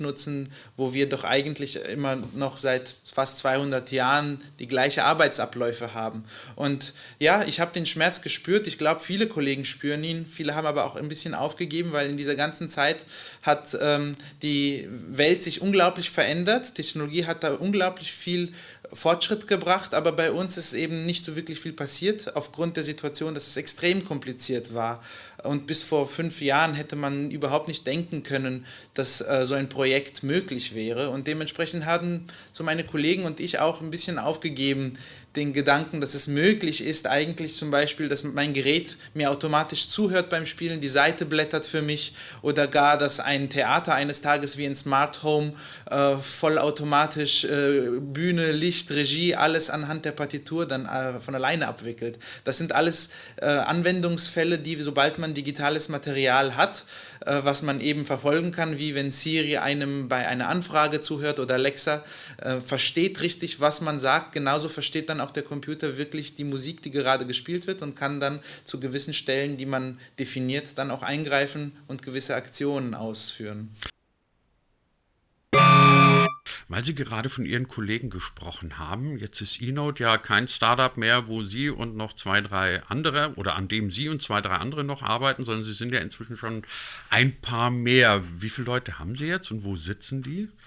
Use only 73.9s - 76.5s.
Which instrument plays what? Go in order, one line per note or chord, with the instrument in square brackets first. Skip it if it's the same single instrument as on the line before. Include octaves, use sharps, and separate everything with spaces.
[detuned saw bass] C#3 [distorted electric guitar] G#4 E5 [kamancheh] D6